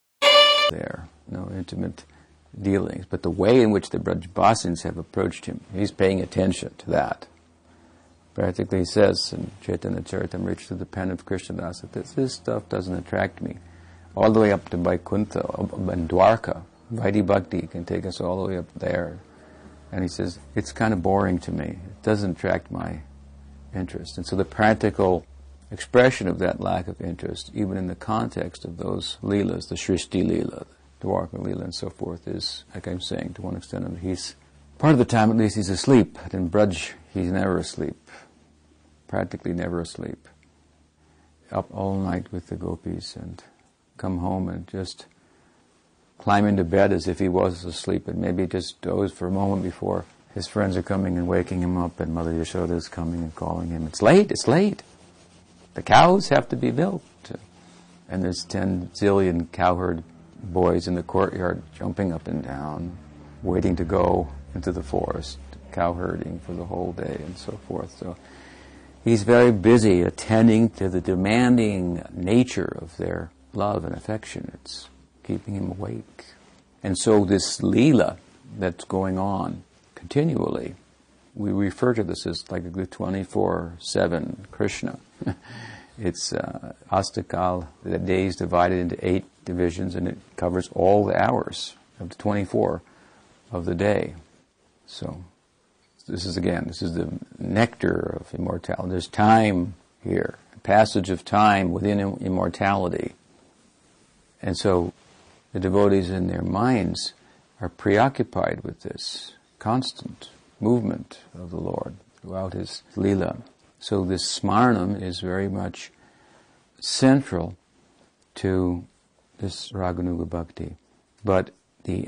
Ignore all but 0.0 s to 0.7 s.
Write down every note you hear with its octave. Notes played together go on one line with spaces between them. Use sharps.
D5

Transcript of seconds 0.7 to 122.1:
there, no intimate dealings. But the way in which the Brajbasins have approached him, he's paying attention to that. Practically he says in Chaitanya Charitamrita to the pen of Krishnadas this, this stuff doesn't attract me. All the way up to Vaikuntha and Dwarka. Vaidhi Bhakti can take us all the way up there. And he says, it's kind of boring to me. It doesn't attract my interest. And so the practical expression of that lack of interest, even in the context of those leelas, the Shrishti Leela, the Dwarka Leela and so forth, is, like I'm saying, to one extent, he's, part of the time at least, he's asleep. In Braj, he's never asleep. Practically never asleep. Up all night with the gopis and come home and just climb into bed as if he was asleep and maybe just doze for a moment before his friends are coming and waking him up and Mother Yashoda is coming and calling him. It's late, it's late. The cows have to be milked. And there's ten zillion cowherd boys in the courtyard jumping up and down, waiting to go into the forest, cowherding for the whole day and so forth. So he's very busy attending to the demanding nature of their love and affection. It's keeping him awake. And so this Leela that's going on continually, we refer to this as like the 24-7 Krishna. it's uh, Astakal, the day is divided into eight divisions and it covers all the hours of the 24 of the day. So this is again, this is the nectar of immortality. There's time here, passage of time within immortality. And so the devotees in their minds are preoccupied with this constant movement of the Lord throughout his lila. So this smarnam is very much central to this Raganuga Bhakti. But the